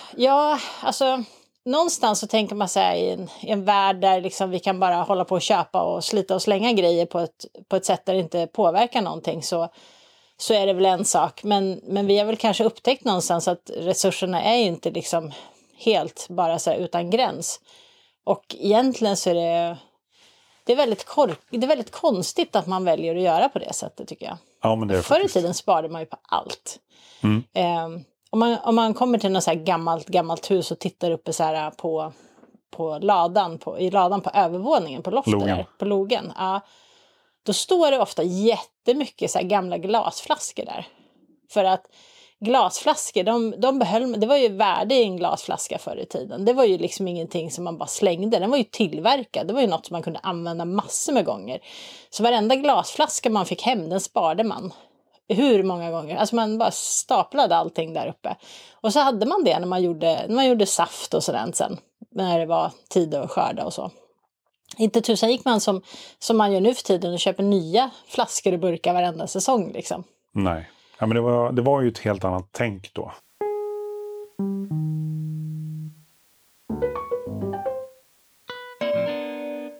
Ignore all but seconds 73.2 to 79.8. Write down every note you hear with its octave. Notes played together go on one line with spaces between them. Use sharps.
G#4
G3
D#3
D2
B4
C#6
B4
G#1
G3
G5
C5
B4
A#3 C4 E4 D5
A2 F3 C4
B3 D4 A#4